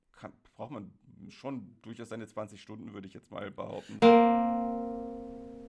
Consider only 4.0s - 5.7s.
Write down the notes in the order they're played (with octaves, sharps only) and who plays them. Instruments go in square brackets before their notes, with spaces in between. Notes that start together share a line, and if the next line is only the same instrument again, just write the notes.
[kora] A#3 C4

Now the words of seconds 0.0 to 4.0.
kann, braucht man schon durchaus seine 20 Stunden, würde ich jetzt mal behaupten.